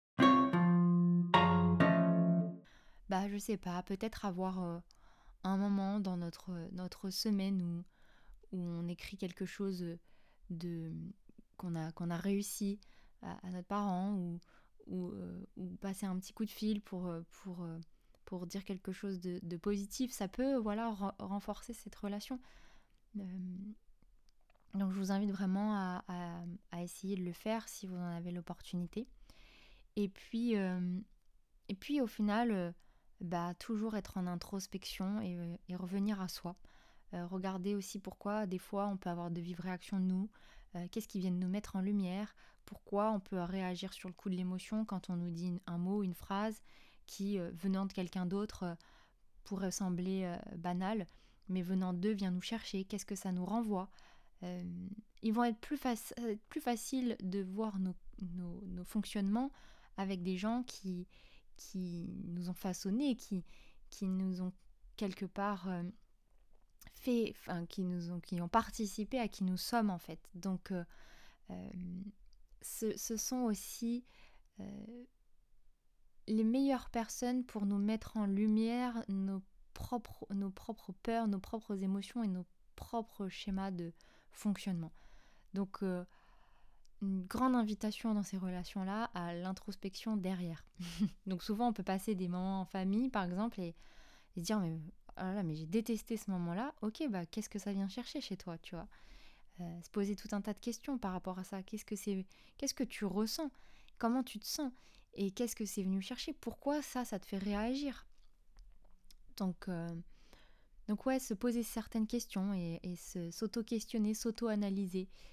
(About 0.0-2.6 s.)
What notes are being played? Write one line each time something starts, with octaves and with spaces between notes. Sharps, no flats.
C2 C4 F4 C#5
F3
F#2 F3 G#4 C#5 A#5
E3 F3 A3 C#4 D#5